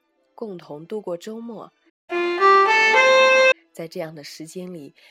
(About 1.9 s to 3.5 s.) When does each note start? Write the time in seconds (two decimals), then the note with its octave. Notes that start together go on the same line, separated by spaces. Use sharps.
2.11 F4
2.40 G4
2.67 A4
2.96 C5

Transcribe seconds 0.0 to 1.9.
共同度过周末。